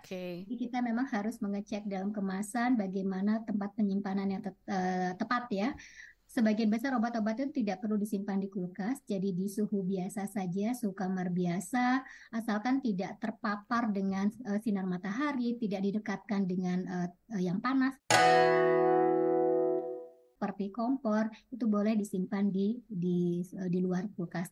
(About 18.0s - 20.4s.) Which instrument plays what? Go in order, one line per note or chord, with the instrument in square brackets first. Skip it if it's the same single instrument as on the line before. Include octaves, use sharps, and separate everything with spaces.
[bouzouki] E3 B3 F#4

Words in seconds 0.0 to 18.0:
Okay. Jadi kita memang harus mengecek dalam kemasan bagaimana tempat penyimpanan yang te uh, tepat ya. Sebagian besar obat-obat itu tidak perlu disimpan di kulkas, jadi di suhu biasa saja, suhu kamar biasa, asalkan tidak terpapar dengan uh, sinar matahari, tidak didekatkan dengan uh, yang panas